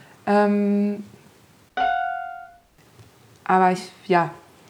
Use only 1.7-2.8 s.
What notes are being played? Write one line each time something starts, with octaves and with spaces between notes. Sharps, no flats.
F5 F#5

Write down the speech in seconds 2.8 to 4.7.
aber ich, ja.